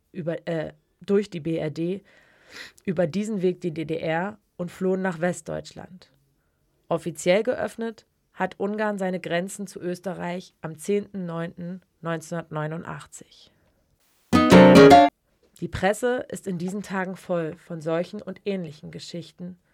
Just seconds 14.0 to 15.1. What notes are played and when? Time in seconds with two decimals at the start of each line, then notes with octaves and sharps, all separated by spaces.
14.33 B3 D#4
14.51 C3 F#3 D4 A4 A#4
14.75 D#3 C#4 G#4 A#4 D5
14.90 D4 C#5 F5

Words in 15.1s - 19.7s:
Die Presse ist in diesen Tagen voll von solchen und ähnlichen Geschichten